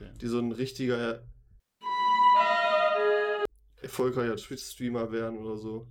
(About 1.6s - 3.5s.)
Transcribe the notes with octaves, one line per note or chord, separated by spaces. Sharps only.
B5
D#5 F5
G#4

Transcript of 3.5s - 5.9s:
erfolgreicher Twitch-Streamer wären oder so.